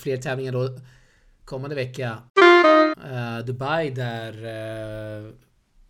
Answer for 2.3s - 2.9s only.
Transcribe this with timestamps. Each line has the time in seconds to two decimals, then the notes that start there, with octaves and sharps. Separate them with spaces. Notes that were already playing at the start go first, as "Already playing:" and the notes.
2.37 G4
2.41 F4
2.64 D#4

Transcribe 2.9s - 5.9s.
Eh, Dubai där uh,